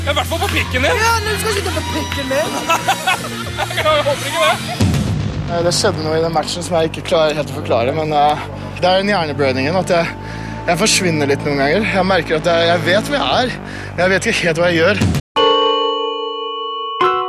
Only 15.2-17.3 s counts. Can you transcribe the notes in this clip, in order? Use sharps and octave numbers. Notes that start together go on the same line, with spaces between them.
D4 A4 A#4 C5 A5 C#6 F#7
F#4 B4 C6 E6